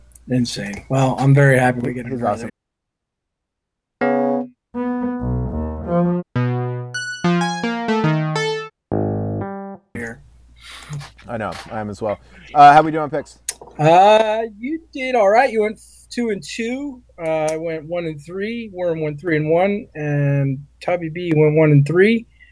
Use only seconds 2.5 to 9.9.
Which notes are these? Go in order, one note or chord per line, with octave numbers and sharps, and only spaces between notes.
C#3 B3
B3
B1
D#2
F3
B2
F#6
F3
G#5
A#3
A3
D#3
A4
G#1
G3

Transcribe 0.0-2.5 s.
Insane. Well, I'm very happy we get him awesome.